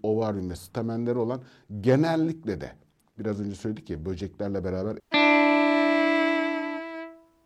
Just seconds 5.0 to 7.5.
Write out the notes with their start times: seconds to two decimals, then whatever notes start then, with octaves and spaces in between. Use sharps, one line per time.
5.14 D4 E4